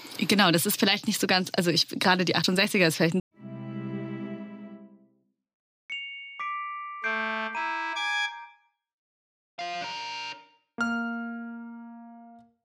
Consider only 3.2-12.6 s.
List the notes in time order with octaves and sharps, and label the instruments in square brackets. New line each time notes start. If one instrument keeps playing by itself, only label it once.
[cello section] C3 G3 G#3 E4
[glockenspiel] C#7 F7
D6 B6 D7
[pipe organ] A3 [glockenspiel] G6 C7 D7
[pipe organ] E4 [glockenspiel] A#5 D#7
[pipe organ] G#5 D6 G#6
[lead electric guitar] C5 F5
D4 A#4
[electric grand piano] A#3 F6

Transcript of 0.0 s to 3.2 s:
Genau, das ist vielleicht nicht so ganz, also ich gerade die 68er ist vielleicht ein